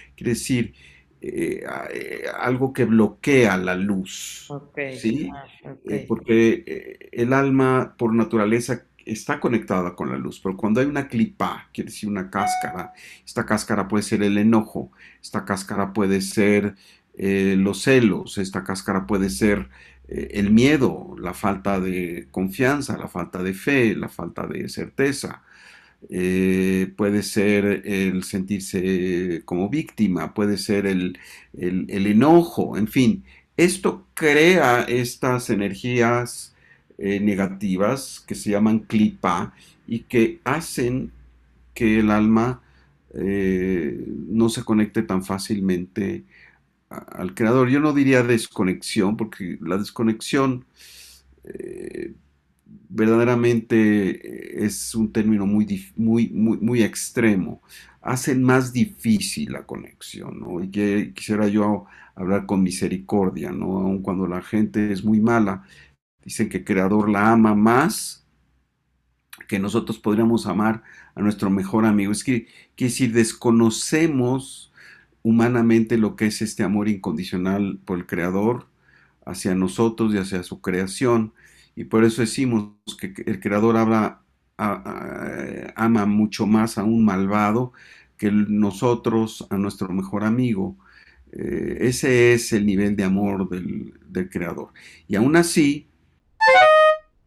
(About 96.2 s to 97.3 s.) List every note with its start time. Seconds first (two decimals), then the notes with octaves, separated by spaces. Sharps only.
96.41 A5
96.48 C5
96.54 F#5
96.61 D#5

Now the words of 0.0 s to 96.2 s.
Quiere decir eh, eh, algo que bloquea la luz. ¿sí? Ah, porque el alma por naturaleza está conectada con la luz, pero cuando hay una clipa, quiere decir una cáscara, esta cáscara puede ser el enojo, esta cáscara puede ser eh, los celos, esta cáscara puede ser eh, el miedo, la falta de confianza, la falta de fe, la falta de certeza. Eh, puede ser el sentirse como víctima, puede ser el, el enojo, en fin, esto crea estas energías negativas que se llaman clipa y que hacen que el alma no se conecte tan fácilmente al creador. Yo no diría desconexión, porque la desconexión eh, verdaderamente es un término muy, muy, muy, muy extremo. Hacen más difícil la conexión, ¿no? Y que quisiera yo hablar con misericordia, ¿no? Aun cuando la gente es muy mala, Dicen que el Creador la ama más que nosotros podríamos amar a nuestro mejor amigo. Es que, que si desconocemos humanamente lo que es este amor incondicional por el Creador hacia nosotros y hacia su creación. Y por eso decimos que el Creador habla, ama mucho más a un malvado que nosotros a nuestro mejor amigo. Eh, ese es el nivel de amor del, del Creador. Y aún así,